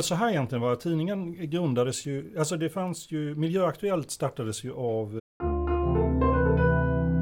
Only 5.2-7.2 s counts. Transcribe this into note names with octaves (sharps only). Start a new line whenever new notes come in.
D2 F4
F4
C3 E3
A4
D2 C5
B4
A4
C3 E3 B4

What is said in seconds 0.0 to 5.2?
så här egentligen var tidningen grundades ju, alltså det fanns ju, Miljöaktuellt startades ju av